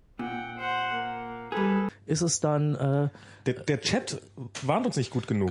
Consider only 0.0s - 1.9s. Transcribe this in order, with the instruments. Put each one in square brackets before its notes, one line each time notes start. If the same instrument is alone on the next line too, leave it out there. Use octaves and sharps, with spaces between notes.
[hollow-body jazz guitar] A#2 [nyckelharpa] F#5 G5
[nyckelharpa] C5 F#5
A#3
[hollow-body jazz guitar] G3 G#4 [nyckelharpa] A4 B4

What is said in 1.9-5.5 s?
ist es dann äh, der, der Chat warnt uns nicht gut genug.